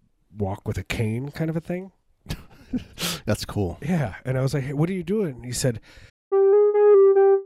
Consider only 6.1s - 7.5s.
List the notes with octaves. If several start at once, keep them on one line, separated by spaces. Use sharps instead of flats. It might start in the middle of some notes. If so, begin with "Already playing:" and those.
G4
G#4
G#4
G4
G4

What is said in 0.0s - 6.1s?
walk with a cane, kind of a thing. That's cool. Yeah, and I was like, hey, "What are you doing?" And he said,